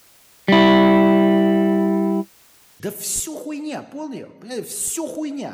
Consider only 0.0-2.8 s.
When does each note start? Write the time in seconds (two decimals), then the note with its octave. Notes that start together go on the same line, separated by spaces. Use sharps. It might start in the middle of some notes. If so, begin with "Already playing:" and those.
0.48 G3 E4